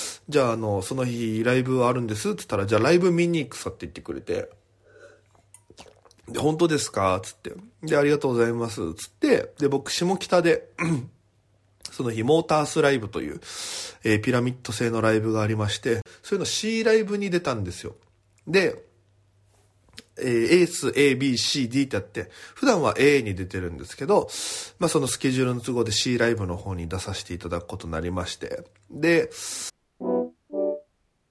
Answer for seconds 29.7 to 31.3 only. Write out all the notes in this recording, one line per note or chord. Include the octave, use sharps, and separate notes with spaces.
G2 F#3 B3 E4
G3 D4 F#4 A4 D5